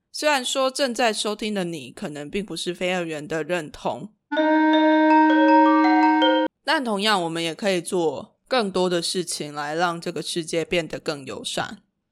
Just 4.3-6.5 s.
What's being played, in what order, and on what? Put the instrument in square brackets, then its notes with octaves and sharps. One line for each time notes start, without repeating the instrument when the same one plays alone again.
[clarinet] D4
[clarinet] D#4 [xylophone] D#5
[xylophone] D#5
D#5
D#5
A#5
C#5
A#5
D6
F#5
A#5
C5